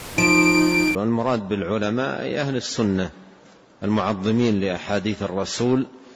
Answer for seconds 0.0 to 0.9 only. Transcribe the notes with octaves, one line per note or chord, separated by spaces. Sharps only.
F3 D#4 D7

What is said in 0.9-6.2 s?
والمراد بالعلماء أي أهل السنة المعظمين لأحاديث الرسول